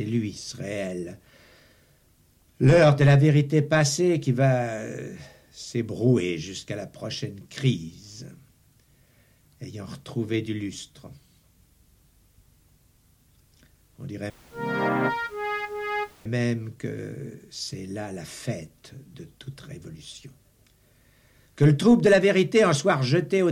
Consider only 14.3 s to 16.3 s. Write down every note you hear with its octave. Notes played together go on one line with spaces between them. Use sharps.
C3 D#3 G3 A#3 A#4
A#4
G#4
G#4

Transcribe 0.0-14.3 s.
lui, ce réel, l'heure de la vérité passée qui va euh, s'ébrouer jusqu'à la prochaine crise ayant retrouvé du lustre. On dirait